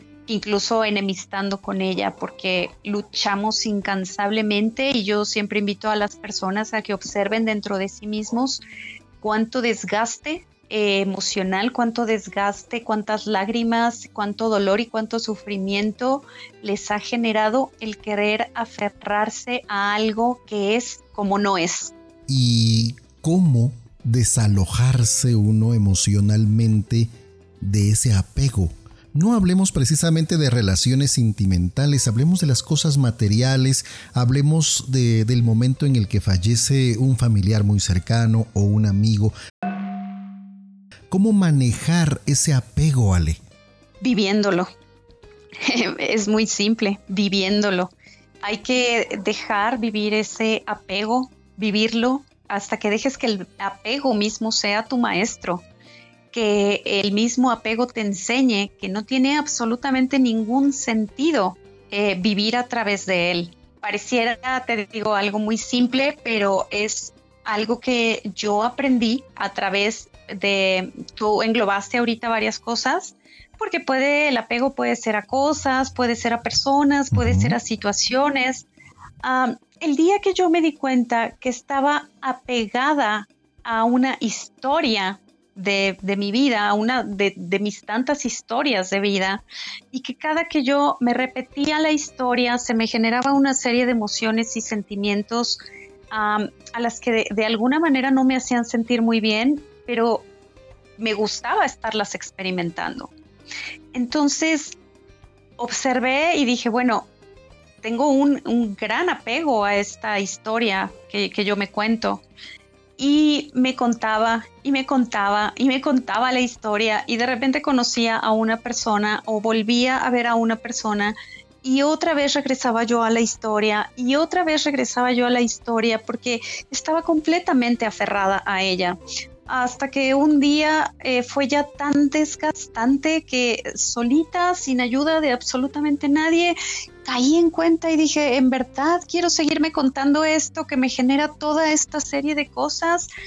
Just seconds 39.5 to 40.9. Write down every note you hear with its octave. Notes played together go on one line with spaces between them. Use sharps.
G3